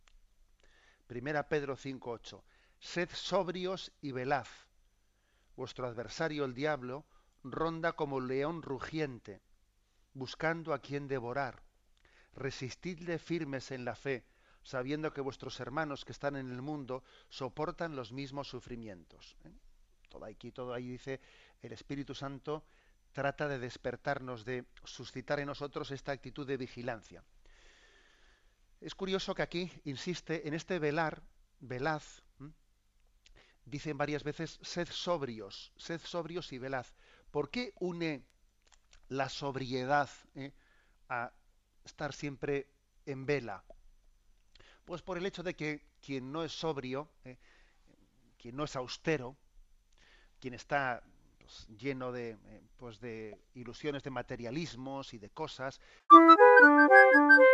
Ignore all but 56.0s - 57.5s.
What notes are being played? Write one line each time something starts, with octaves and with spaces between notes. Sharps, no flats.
E4 D6
E6
G#4 B4
G6
D4 F#6
G6
G4 C5
G#6
D4 G#6
G6
C5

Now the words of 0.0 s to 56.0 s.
Primera Pedro 5:8. Sed sobrios y velad. Vuestro adversario el diablo ronda como león rugiente, buscando a quien devorar. Resistidle firmes en la fe, sabiendo que vuestros hermanos que están en el mundo soportan los mismos sufrimientos. ¿eh? Todo aquí, todo ahí dice, el Espíritu Santo trata de despertarnos, de suscitar en nosotros esta actitud de vigilancia. Es curioso que aquí insiste en este velar, velaz, dicen varias veces, sed sobrios, sed sobrios y velaz. ¿Por qué une la sobriedad eh, a estar siempre en vela? Pues por el hecho de que quien no es sobrio, eh, quien no es austero, quien está pues, lleno de, eh, pues de ilusiones de materialismos y de cosas,